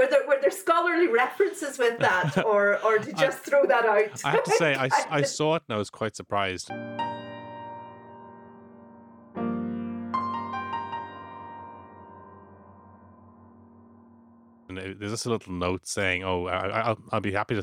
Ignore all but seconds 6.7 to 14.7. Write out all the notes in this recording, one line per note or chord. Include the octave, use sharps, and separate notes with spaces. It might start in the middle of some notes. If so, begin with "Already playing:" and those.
Already playing: A#2 G3 D4 G5
A#5
G2 F3 A#3
C6
A#5
G5
A#5
A#5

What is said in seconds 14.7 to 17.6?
And it, there's just a little note saying, "Oh, I, I'll, I'll be happy to